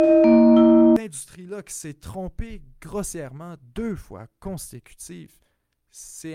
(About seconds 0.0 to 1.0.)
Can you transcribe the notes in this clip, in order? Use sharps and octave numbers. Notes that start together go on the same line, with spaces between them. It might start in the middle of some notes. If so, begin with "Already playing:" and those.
Already playing: E4 D#5
A#3
E4